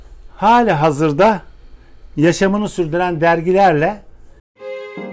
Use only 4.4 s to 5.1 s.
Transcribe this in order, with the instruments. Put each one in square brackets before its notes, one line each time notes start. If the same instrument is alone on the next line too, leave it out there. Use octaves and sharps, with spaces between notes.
[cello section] G#4 C5
[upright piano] G3 A#3